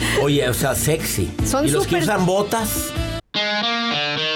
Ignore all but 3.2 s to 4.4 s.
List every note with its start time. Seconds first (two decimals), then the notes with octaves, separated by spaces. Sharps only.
3.36 G#3
3.63 A#3
3.91 D3
4.17 D#3